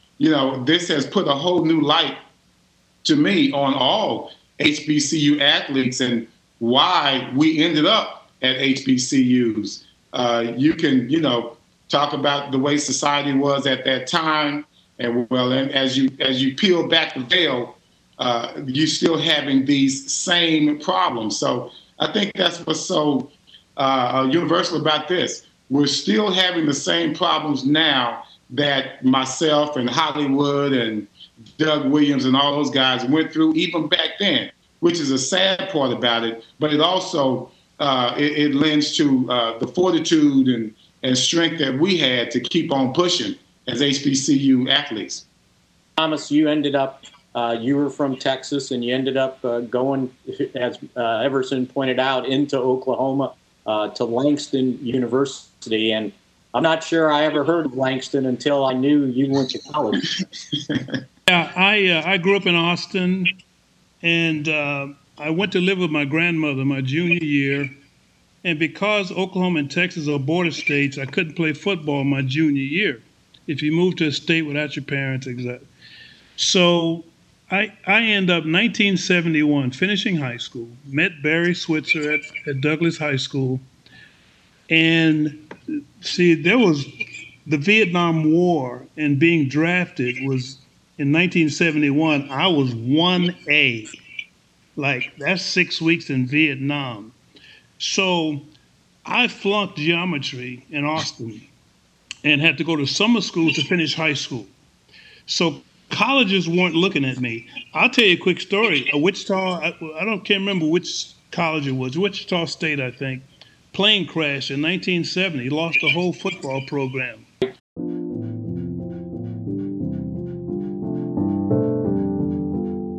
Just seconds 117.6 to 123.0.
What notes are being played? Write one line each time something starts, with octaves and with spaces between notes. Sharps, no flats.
F3 B3 D4 F4
A2 E3 B3
F2 C3 F3 B3
F3 C4 E4
A2 F3 B3 F4
D3 G3 D4 G4
E2 C3 G3 C4 E4
C3 F3 C4
D3 G3 D4 F4
C3 F3 A3 D4
G2 E3 G3
B2 A3 D4 A4 C5
F2 D3 G3 D4 G4
E2 D3 G3
G3 B3 F4 A4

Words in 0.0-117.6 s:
you know, this has put a whole new light to me on all HBCU athletes and why we ended up at HBCUs. Uh, you can, you know, talk about the way society was at that time, and well, and as you as you peel back the veil, uh, you're still having these same problems. So I think that's what's so uh, universal about this. We're still having the same problems now that myself and Hollywood and Doug Williams and all those guys went through even back then, which is a sad part about it. But it also uh, it, it, lends to uh, the fortitude and, and strength that we had to keep on pushing as HBCU athletes. Thomas, you ended up uh, you were from Texas and you ended up uh, going, as uh, Everson pointed out, into Oklahoma uh, to Langston University. And I'm not sure I ever heard of Langston until I knew you went to college. yeah, I, uh, I grew up in Austin and uh, I went to live with my grandmother my junior year. And because Oklahoma and Texas are border states, I couldn't play football my junior year. If you move to a state without your parents, exactly. So I, I end up 1971 finishing high school, met Barry Switzer at, at Douglas High School. And see, there was the Vietnam War and being drafted was in 1971. I was 1A. Like, that's six weeks in Vietnam. So I flunked geometry in Austin and had to go to summer school to finish high school. So colleges weren't looking at me. I'll tell you a quick story. A Wichita, I, I don't can't remember which college it was, Wichita State, I think. Plane crash in 1970, lost the whole football program.